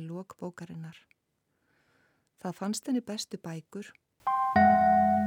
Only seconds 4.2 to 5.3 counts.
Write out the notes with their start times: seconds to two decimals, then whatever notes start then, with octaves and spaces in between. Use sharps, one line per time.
4.27 G5 C6
4.56 F2 G#3 E5 F#5 A#6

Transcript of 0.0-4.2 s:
lók bókarinnar. Það fannst henni bestu bækur